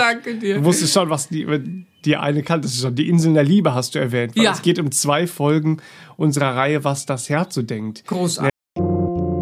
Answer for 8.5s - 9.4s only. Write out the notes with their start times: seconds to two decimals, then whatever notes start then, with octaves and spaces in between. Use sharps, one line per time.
8.76 F#2 D#3 F3 F#3 F4
9.16 F2 D3 F#3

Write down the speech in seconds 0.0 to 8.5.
Ich danke dir. Du wusstest schon, was die, die eine kanntest du schon. Die Inseln der Liebe hast du erwähnt. ja. Es geht um zwei Folgen unserer Reihe, was das Herz so denkt. Großartig.